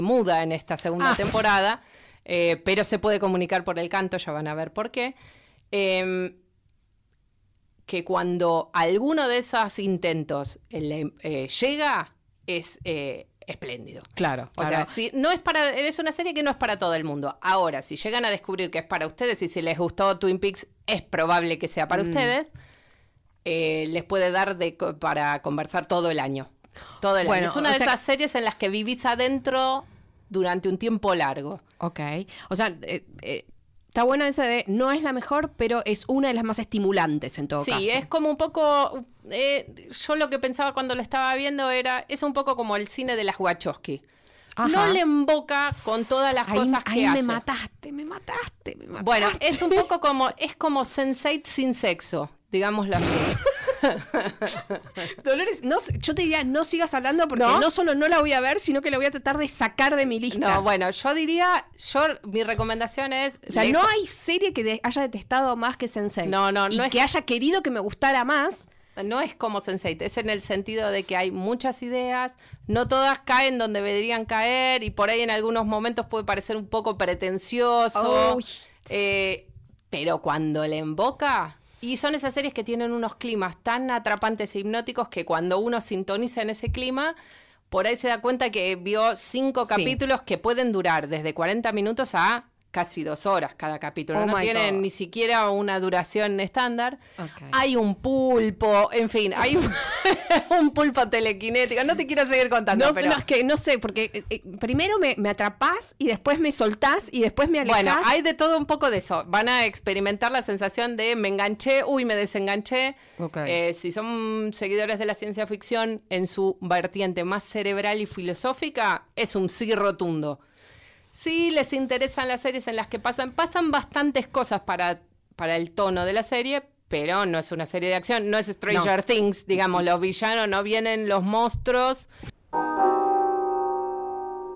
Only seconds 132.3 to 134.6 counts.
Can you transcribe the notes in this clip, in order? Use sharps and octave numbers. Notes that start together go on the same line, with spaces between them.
G#3 B3 D#4
G3 C4 F#4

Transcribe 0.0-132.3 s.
muda en esta segunda ah. temporada, eh, pero se puede comunicar por el canto, ya van a ver por qué. Em, que cuando alguno de esos intentos eh, llega, es espléndido. Claro. O sea, si no es para, es una serie que no es para todo el mundo. Ahora, si llegan a descubrir que es para ustedes y si les gustó Twin Peaks, es probable que sea para mm. ustedes. Eh, les puede dar de, para conversar todo el año. Todo el año. Es una de esas series en las que vivís adentro durante un tiempo largo. Ok. O sea, eh, eh, está bueno eso de no es la mejor, pero es una de las más estimulantes en todo caso. Sí, es como un poco. yo lo que pensaba cuando lo estaba viendo era. Es un poco como el cine de las Wachowski. No le emboca con todas las cosas que hace. me mataste, me mataste, me mataste. Bueno, es un poco como. Es como Sense8 sin sexo digámoslo así. Dolores, no, yo te diría, no sigas hablando porque ¿No? solo no la voy a ver, sino que la voy a tratar de sacar de mi lista. No, bueno, yo diría, yo mi recomendación es... O sea, no hay serie que haya detestado más que Sensei. No, no, no. Y que haya querido que me gustara más. No es como Sensei, es en el sentido de que hay muchas ideas, no todas caen donde deberían caer y por ahí en algunos momentos puede parecer un poco pretencioso. Eh, pero cuando le emboca, y son esas series que tienen unos climas tan atrapantes e hipnóticos que cuando uno sintoniza en ese clima, por ahí se da cuenta que vio cinco capítulos que pueden durar desde 40 minutos a casi dos horas cada capítulo. Oh no tienen ni siquiera una duración estándar. Hay un pulpo, en fin, hay un, pulpo telequinético. No te quiero seguir contando. No, pero... es que no sé, porque eh, eh, primero me, me, atrapás y después me soltás y después me alejás. Bueno, hay de todo un poco de eso. Van a experimentar la sensación de me enganché, uy, me desenganché. Eh, si son seguidores de la ciencia ficción en su vertiente más cerebral y filosófica, es un sí rotundo. Sí, les interesan las series en las que pasan, pasan bastantes cosas para, para el tono de la serie, pero no es una serie de acción, no es Stranger Things, digamos, los villanos no vienen los monstruos.